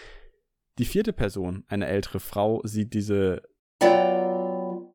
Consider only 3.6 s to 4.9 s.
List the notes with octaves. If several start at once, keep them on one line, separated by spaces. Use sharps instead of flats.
F#3 B3 F4 D5 G5 A#5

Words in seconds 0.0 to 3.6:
Die vierte Person, eine ältere Frau, sieht diese